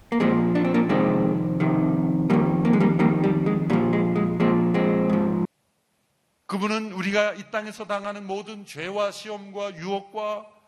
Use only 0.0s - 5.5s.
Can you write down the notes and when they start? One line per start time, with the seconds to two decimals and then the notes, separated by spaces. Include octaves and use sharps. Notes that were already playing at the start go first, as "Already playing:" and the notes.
0.12 A#3
0.20 A#2 F3 G#3 C4
0.55 D4
0.65 C4
0.74 A#3 D4
0.89 F2 C3 D#3 G#3 C4
1.60 F2 C3 D#3
2.30 F2 D#3 G3 A#3
2.65 A#3
2.73 G#3
2.80 G3 A#3
2.99 F2 D#3 G3 A#3
3.24 G3
3.46 G#3
3.70 A#2 G3
3.73 F3
3.93 G#3
4.16 G#3
4.40 A#2 F3 G#3 C4
4.74 G#3 C4
5.10 G#2 F3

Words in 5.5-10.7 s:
그분은 우리가 이 땅에서 당하는 모든 죄와 시험과 유혹과